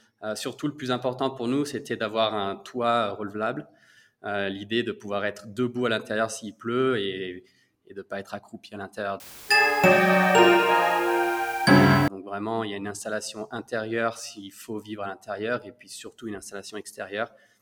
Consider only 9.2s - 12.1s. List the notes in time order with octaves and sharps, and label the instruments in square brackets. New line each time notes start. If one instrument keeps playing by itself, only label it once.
[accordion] D3 G#4 G#5 [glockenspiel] A6 E7
[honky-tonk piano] F#3 [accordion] D5 D#5 G5 [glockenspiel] E7
[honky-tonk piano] F4 A#4 [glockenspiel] F7
[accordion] F3 D#5 G#5
G5
[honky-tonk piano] D2 G2 C#3 [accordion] C4 E5 [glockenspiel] G#6